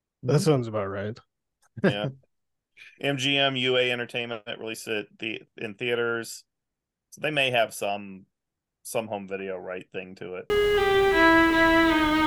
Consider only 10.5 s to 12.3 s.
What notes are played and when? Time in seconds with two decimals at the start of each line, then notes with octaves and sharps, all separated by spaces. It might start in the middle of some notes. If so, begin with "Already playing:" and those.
Already playing: G#4
10.77 G4
11.15 E4
11.53 E4
11.91 D#4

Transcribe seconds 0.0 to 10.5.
That sounds about right. Yeah. MGM UA Entertainment released it the in theaters. So they may have some some home video right thing to it.